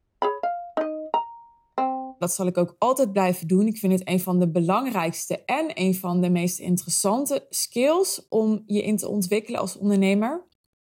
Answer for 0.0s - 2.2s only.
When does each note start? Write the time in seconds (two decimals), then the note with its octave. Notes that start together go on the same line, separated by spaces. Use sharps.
0.22 G#4 C#5 B5
0.43 F5
0.77 D#4 D#5
1.14 A#5
1.78 C4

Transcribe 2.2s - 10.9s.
Dat zal ik ook altijd blijven doen. Ik vind het een van de belangrijkste en een van de meest interessante skills om je in te ontwikkelen als ondernemer.